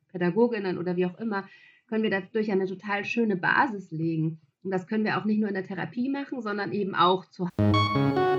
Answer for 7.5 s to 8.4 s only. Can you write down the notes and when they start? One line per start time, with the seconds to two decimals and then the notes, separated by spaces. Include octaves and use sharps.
7.59 G#2
7.74 C#6
7.95 C#3
8.16 F#4